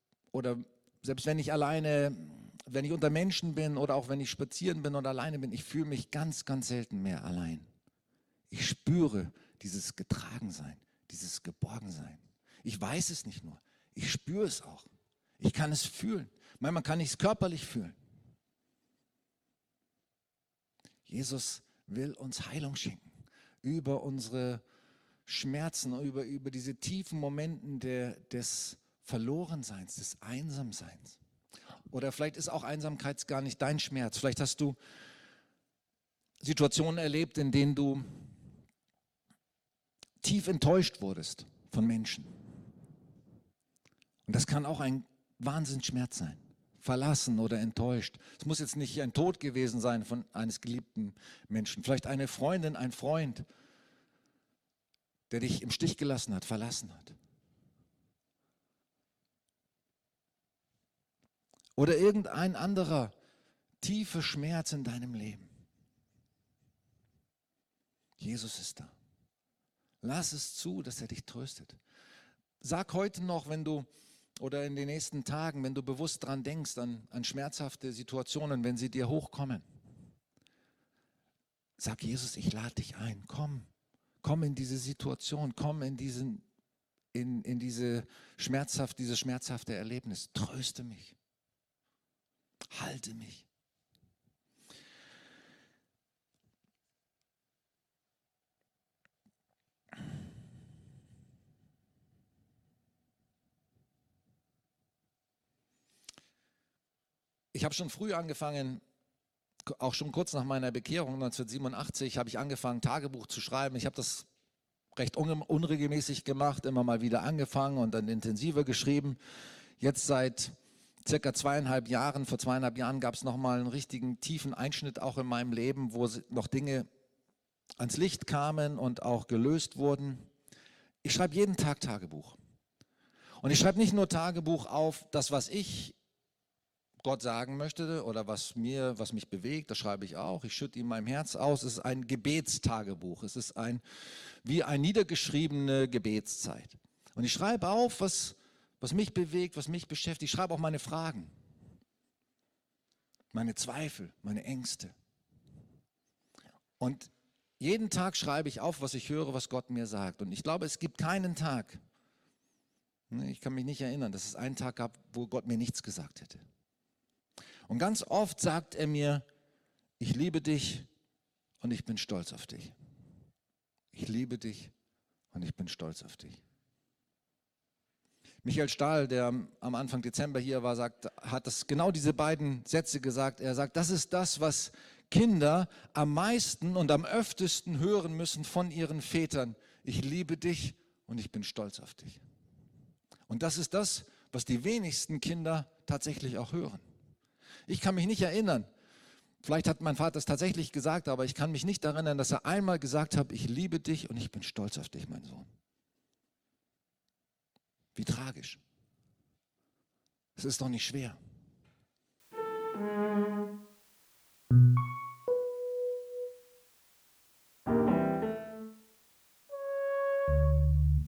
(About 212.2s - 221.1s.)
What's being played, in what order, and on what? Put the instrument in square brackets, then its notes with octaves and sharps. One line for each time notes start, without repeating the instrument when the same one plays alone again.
[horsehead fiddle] A4
G#3
[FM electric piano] B2
C#6
B4
[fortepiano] A#1 D#2 A#3 G4
E3 G3 C4
A3
[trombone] C#5
[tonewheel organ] D2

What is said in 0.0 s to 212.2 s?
oder selbst wenn ich alleine, wenn ich unter Menschen bin oder auch wenn ich spazieren bin und alleine bin, ich fühle mich ganz, ganz selten mehr allein. Ich spüre dieses Getragensein, dieses Geborgensein. Ich weiß es nicht nur, ich spüre es auch. Ich kann es fühlen. Manchmal kann ich es körperlich fühlen. Jesus will uns Heilung schenken über unsere Schmerzen, über, über diese tiefen Momente der, des Verlorenseins, des Einsamseins. Oder vielleicht ist auch Einsamkeit gar nicht dein Schmerz. Vielleicht hast du Situationen erlebt, in denen du tief enttäuscht wurdest von Menschen. Und das kann auch ein Wahnsinnsschmerz sein. Verlassen oder enttäuscht. Es muss jetzt nicht ein Tod gewesen sein von eines geliebten Menschen. Vielleicht eine Freundin, ein Freund, der dich im Stich gelassen hat, verlassen hat. Oder irgendein anderer tiefer Schmerz in deinem Leben. Jesus ist da. Lass es zu, dass er dich tröstet. Sag heute noch, wenn du oder in den nächsten Tagen, wenn du bewusst daran denkst, an, an schmerzhafte Situationen, wenn sie dir hochkommen. Sag Jesus, ich lade dich ein. Komm, komm in diese Situation, komm in diesen, in, in diese schmerzhaft, dieses schmerzhafte Erlebnis. Tröste mich. Halte mich. Ich habe schon früh angefangen, auch schon kurz nach meiner Bekehrung 1987, habe ich angefangen, Tagebuch zu schreiben. Ich habe das recht unregelmäßig gemacht, immer mal wieder angefangen und dann intensiver geschrieben. Jetzt seit circa zweieinhalb Jahren, vor zweieinhalb Jahren gab es nochmal einen richtigen tiefen Einschnitt auch in meinem Leben, wo noch Dinge ans Licht kamen und auch gelöst wurden. Ich schreibe jeden Tag Tagebuch. Und ich schreibe nicht nur Tagebuch auf, das, was ich Gott sagen möchte oder was mir, was mich bewegt, das schreibe ich auch. Ich schütte ihm mein Herz aus. Es ist ein Gebetstagebuch. Es ist ein, wie eine niedergeschriebene Gebetszeit. Und ich schreibe auf, was, was mich bewegt, was mich beschäftigt. Ich schreibe auch meine Fragen, meine Zweifel, meine Ängste. Und jeden Tag schreibe ich auf, was ich höre, was Gott mir sagt. Und ich glaube, es gibt keinen Tag, ne, ich kann mich nicht erinnern, dass es einen Tag gab, wo Gott mir nichts gesagt hätte. Und ganz oft sagt er mir, ich liebe dich und ich bin stolz auf dich. Ich liebe dich und ich bin stolz auf dich. Michael Stahl, der am Anfang Dezember hier war, sagt, hat das genau diese beiden Sätze gesagt. Er sagt, das ist das, was Kinder am meisten und am öftesten hören müssen von ihren Vätern. Ich liebe dich und ich bin stolz auf dich. Und das ist das, was die wenigsten Kinder tatsächlich auch hören. Ich kann mich nicht erinnern, vielleicht hat mein Vater es tatsächlich gesagt, aber ich kann mich nicht erinnern, dass er einmal gesagt hat, ich liebe dich und ich bin stolz auf dich, mein Sohn. Wie tragisch. Es ist doch nicht schwer.